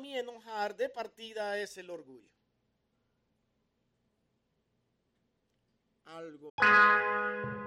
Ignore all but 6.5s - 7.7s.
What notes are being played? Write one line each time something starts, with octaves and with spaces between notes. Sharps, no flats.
G#3 B4 G#5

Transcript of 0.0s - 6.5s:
mí a enojar de partida es el orgullo. Algo